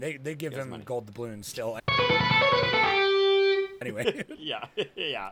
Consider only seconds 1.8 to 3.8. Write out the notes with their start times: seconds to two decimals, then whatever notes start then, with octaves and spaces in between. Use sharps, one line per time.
1.89 C#5
1.99 B4
2.10 A4
2.21 B4
2.31 A4
2.42 C#5
2.53 B4
2.63 B4
2.74 A4
2.84 G4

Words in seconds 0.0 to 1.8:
They they give him money. gold doubloons still.